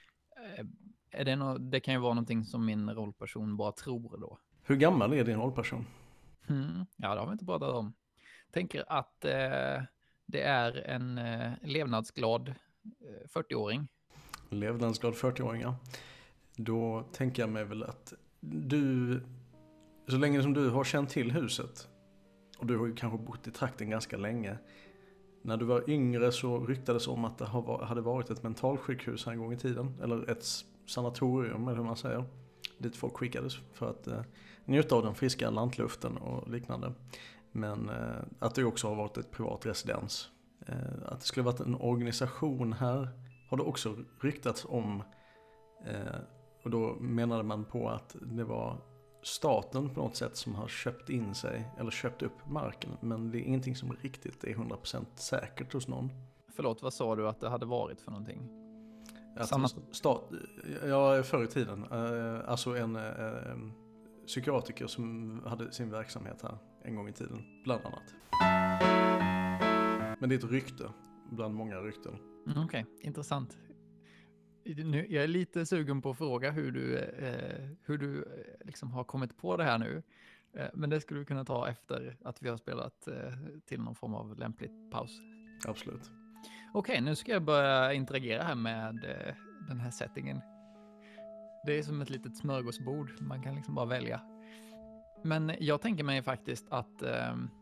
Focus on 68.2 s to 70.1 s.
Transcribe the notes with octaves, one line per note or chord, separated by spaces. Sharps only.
B5
F#2 E5 A5
F#3 A3 E4
F#2
F#3 A3 E4
A2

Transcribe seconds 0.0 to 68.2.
Eh, är det, no det kan ju vara någonting som min rollperson bara tror då. Hur gammal är din rollperson? Mm, ja, det har vi inte pratat om. Tänker att eh, det är en eh, levnadsglad Eh, 40-åring. Levnadsglad 40-åring, ja. Då tänker jag mig väl att du, så länge som du har känt till huset, och du har ju kanske bott i trakten ganska länge. När du var yngre så ryktades om att det hade varit ett mentalsjukhus här en gång i tiden. Eller ett sanatorium eller hur man säger. Dit folk skickades för att eh, njuta av den friska lantluften och liknande. Men eh, att det också har varit ett privat residens. Eh, att det skulle varit en organisation här har det också ryktats om. Eh, och då menade man på att det var staten på något sätt som har köpt in sig eller köpt upp marken. Men det är ingenting som riktigt är 100% säkert hos någon. Förlåt, vad sa du att det hade varit för någonting? Att Samma... stat, ja, förr i tiden. Alltså en psykiatriker som hade sin verksamhet här en gång i tiden, bland annat.